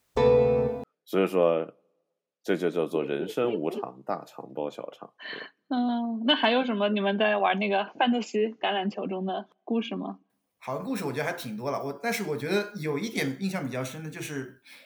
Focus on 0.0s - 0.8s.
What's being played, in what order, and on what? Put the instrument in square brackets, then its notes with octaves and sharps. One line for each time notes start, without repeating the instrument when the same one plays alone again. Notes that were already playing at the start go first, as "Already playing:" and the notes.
[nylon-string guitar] D2 C3 A3 A#3 A4 B4